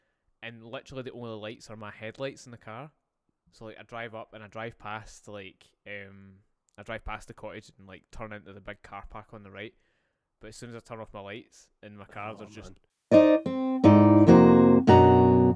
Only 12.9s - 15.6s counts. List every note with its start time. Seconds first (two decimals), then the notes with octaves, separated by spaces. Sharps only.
13.11 D#4 C5 D5 D#5
13.46 C4
13.84 G#2 D#4 E4 D5
14.27 F2 C3 A#3 F#4 C5
14.87 F#2 B2 D4 F#4 A#5